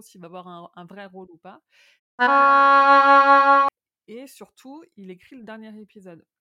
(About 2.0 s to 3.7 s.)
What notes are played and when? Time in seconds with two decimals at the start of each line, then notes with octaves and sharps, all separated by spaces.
2.20 B3
2.28 C#4